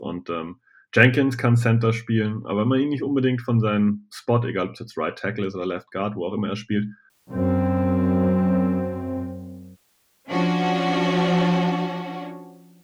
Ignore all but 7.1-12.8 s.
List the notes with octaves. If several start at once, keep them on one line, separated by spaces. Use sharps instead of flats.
F#2 C4
F3 C#4 D4 F#4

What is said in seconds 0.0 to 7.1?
Und ähm, Jenkins kann Center spielen. Aber wenn man ihn nicht unbedingt von seinem Spot, egal ob es jetzt Right Tackle ist oder Left Guard, wo auch immer er spielt,